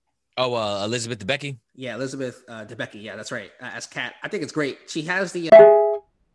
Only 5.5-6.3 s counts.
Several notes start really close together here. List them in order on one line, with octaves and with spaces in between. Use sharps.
E5 G#5 G#4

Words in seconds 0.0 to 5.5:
Oh, uh, Elizabeth Debicki. Yeah, Elizabeth uh, Debicki. Yeah, that's right. Uh, as Cat, I think it's great. She has the.